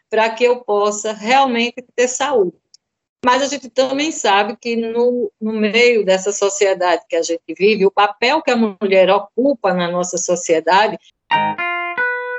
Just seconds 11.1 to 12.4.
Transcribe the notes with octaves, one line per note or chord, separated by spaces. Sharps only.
G#2 D#3 G5 A#5
F4
B4